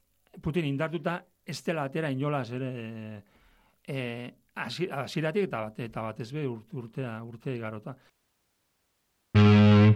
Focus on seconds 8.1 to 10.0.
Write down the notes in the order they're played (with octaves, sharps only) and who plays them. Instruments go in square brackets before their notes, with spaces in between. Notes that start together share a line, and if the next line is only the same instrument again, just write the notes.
[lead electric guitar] G#2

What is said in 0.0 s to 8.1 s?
Putin indartuta ez dela atera inolaz ere e, asiratik eta bat, eta bat ez be urtea, urtea garota.